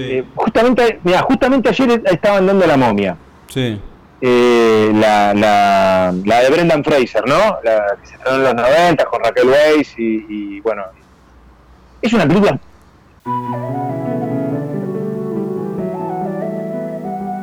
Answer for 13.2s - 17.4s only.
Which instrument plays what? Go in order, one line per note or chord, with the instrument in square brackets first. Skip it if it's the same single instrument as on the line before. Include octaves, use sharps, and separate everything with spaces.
[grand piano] B2 [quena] B5
[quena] B5
[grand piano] B2
[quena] D5
E5
[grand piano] C#3 [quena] F#5
[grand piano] E3 [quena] E5
[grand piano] B3
A3
[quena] F#5
E5
[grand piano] C#3
[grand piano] D3 [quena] D5
[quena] D5
[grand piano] G3
[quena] F#4
[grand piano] A3
[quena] G4
[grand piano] A3 [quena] F#4
[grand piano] G3 [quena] E4
[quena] F#4
[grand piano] E3
[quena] G4
[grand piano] F#3 [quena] E5
[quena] A5
[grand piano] E3
[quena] F#5
[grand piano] G3
[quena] D5
[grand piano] A3 [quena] E5
[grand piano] B3
[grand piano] G3 [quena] F#5
[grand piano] G3